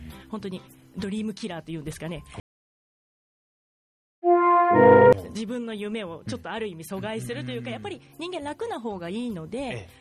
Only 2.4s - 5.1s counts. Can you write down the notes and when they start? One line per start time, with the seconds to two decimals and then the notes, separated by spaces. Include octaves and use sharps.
4.24 F4 F5
4.72 G#2 C3 A#4 B4